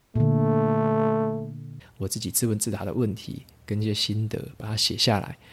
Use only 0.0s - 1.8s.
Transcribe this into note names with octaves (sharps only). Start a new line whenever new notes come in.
A#2 D3 A3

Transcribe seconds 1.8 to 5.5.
我自己自问自答的问题跟一些心得，把它写下来，